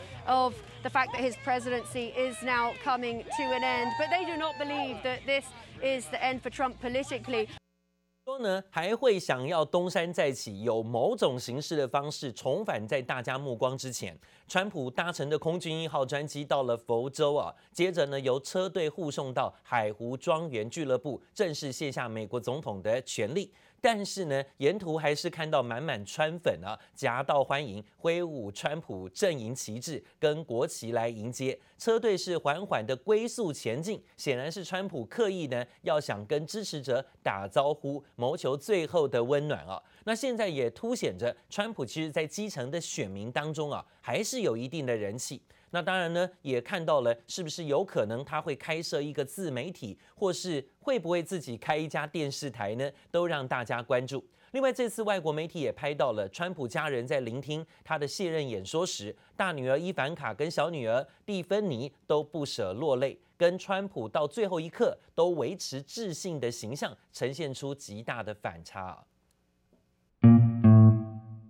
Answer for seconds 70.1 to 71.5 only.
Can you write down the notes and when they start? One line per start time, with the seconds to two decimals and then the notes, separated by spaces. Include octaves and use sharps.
70.24 A#2
70.64 A2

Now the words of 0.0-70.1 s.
of the fact that his presidency is now coming to an end. But they do not believe that this is the end for Trump politically. 说呢，还会想要东山再起，有某种形式的方式重返在大家目光之前。川普搭乘的空军一号专机到了佛州啊，接着呢由车队护送到海湖庄园俱乐部，正式卸下美国总统的权力。但是呢，沿途还是看到满满川粉啊，夹道欢迎，挥舞川普阵营旗帜跟国旗来迎接。车队是缓缓的龟速前进，显然是川普刻意呢要想跟支持者打招呼，谋求最后的温暖啊。那现在也凸显着川普其实在基层的选民当中啊，还是有一定的人气。那当然呢，也看到了是不是有可能他会开设一个自媒体，或是会不会自己开一家电视台呢？都让大家关注。另外，这次外国媒体也拍到了川普家人在聆听他的卸任演说时，大女儿伊凡卡跟小女儿蒂芬妮都不舍落泪，跟川普到最后一刻都维持自信的形象，呈现出极大的反差。